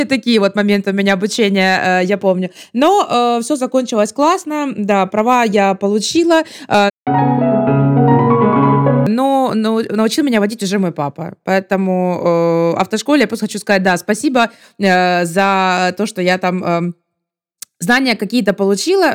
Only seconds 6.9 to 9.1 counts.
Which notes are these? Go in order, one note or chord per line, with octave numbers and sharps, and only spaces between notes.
C#3 F#5
A#5
B3 G#5
B3 E5
G#3
C#3
C#3
A#3 F#5
A#2 A#5
B5
A#3 C#6
G#3 B5
C#3 C#6
B5
C#3
B3 C#5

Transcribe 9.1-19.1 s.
но, но научил меня водить уже мой папа. Поэтому э, автошколе я просто хочу сказать, да, спасибо э, за то, что я там... Э, знания какие-то получила,